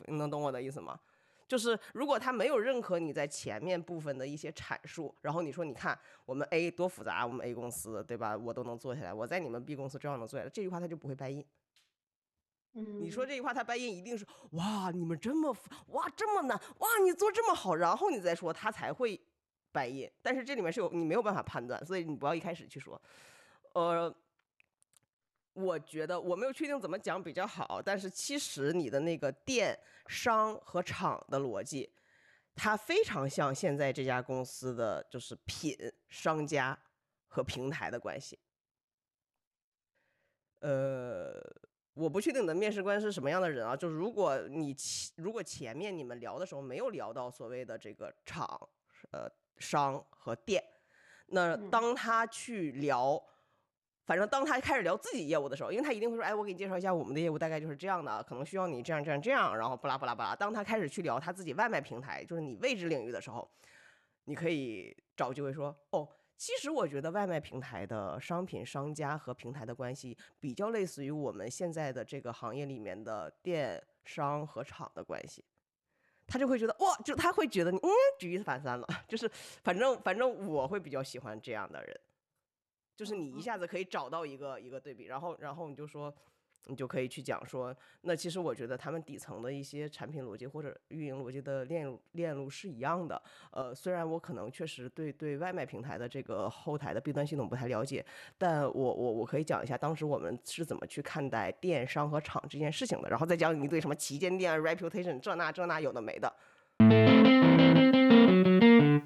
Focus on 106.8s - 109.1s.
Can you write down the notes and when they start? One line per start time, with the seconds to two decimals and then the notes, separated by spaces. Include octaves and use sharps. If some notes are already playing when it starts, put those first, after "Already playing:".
Already playing: A2
106.90 A3
107.07 C4
107.25 C4
107.42 E3
107.59 C4
107.75 C4
107.93 C4
108.10 A#3
108.28 F#3
108.45 F#3
108.61 A#3
108.79 D3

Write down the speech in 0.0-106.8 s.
能懂我的意思吗？就是如果他没有认可你在前面部分的一些阐述，然后你说你看我们 A 多复杂，我们 A 公司对吧？我都能做下来，我在你们 B 公司照样能做下来。这句话他就不会掰印。嗯，你说这句话他掰印一定是哇，你们这么哇这么难哇，你做这么好，然后你再说他才会掰印。但是这里面是有你没有办法判断，所以你不要一开始去说，呃。我觉得我没有确定怎么讲比较好，但是其实你的那个电商和厂的逻辑，它非常像现在这家公司的就是品商家和平台的关系。呃，我不确定你的面试官是什么样的人啊，就是如果你前如果前面你们聊的时候没有聊到所谓的这个厂、呃商和店，那当他去聊。反正当他开始聊自己业务的时候，因为他一定会说：“哎，我给你介绍一下我们的业务，大概就是这样的，可能需要你这样这样这样。”然后巴拉巴拉巴拉。当他开始去聊他自己外卖平台，就是你位置领域的时候，你可以找机会说：“哦，其实我觉得外卖平台的商品商家和平台的关系比较类似于我们现在的这个行业里面的电商和厂的关系。”他就会觉得哇，就他会觉得你嗯举一反三了， 就是反正反正我会比较喜欢这样的人。就是你一下子可以找到一个一个对比，然后然后你就说，你就可以去讲说，那其实我觉得他们底层的一些产品逻辑或者运营逻辑的链路链路是一样的。呃，虽然我可能确实对对外卖平台的这个后台的弊端系统不太了解，但我我我可以讲一下当时我们是怎么去看待电商和厂这件事情的，然后再讲你对什么旗舰店 reputation 这那这那有的没的。